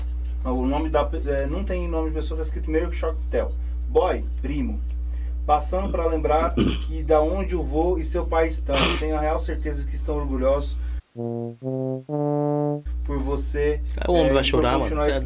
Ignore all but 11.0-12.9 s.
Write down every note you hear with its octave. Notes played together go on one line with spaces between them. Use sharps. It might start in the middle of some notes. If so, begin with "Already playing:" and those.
A#2
C3
D3